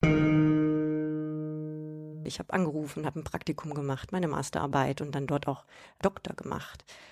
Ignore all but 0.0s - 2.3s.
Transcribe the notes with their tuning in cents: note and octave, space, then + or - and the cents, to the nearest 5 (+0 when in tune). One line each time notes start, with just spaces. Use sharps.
D#3 -15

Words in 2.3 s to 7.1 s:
Ich habe angerufen, habe ein Praktikum gemacht, meine Masterarbeit und dann dort auch Doktor gemacht.